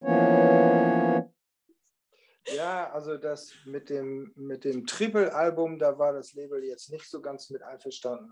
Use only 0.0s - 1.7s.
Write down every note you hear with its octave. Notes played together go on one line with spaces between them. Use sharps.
E3 F3 A#3 B3 C#4 C#5